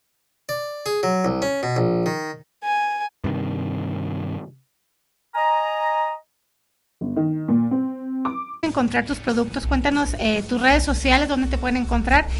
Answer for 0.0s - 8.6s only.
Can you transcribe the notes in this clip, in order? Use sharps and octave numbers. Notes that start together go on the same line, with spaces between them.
D5
G#4
F#3
C2
C#4
B2
A#1
D#3
G#5
G2 C3 D#3
D#5 G#5 A#5
G1
D#3
A#2
C4
D6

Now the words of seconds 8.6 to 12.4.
encontrar tus productos, cuéntanos eh, tus redes sociales, dónde te pueden encontrar